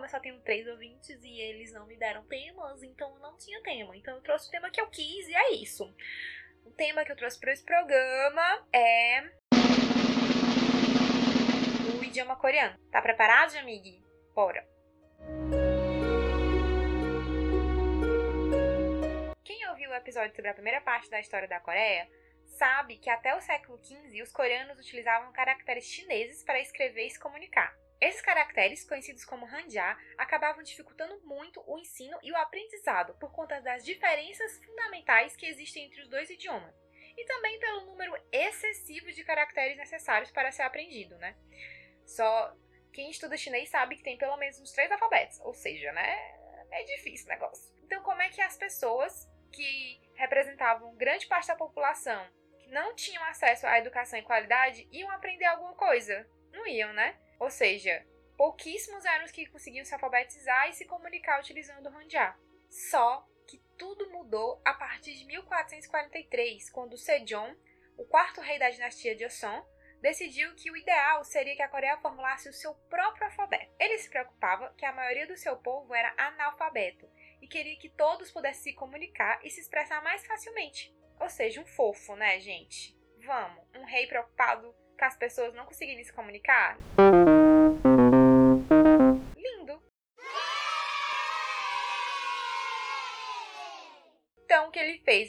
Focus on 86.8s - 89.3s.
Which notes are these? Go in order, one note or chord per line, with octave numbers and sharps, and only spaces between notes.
G3
F3
D#3
C3
B2
C3
D#3
D#3
C3